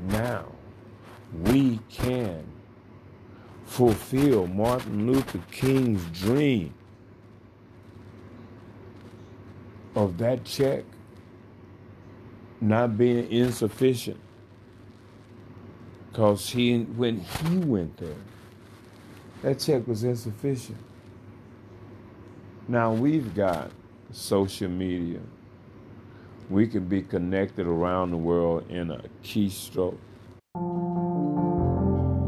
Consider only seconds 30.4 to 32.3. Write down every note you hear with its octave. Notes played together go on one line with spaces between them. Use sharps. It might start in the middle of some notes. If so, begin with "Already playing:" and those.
F3
F3
F3
D3
F3
F1
G3
F1